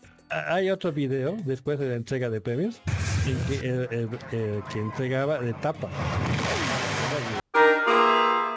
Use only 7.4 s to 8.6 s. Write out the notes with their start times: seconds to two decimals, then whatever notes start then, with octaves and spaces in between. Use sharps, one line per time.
7.55 D4 D#4 G4 A#4
7.87 A#3 F4 G4 G#4 B4 E5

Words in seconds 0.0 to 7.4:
Ah, hay otro video después de la entrega de premios en que, el, el, el, que entregaba de tapa.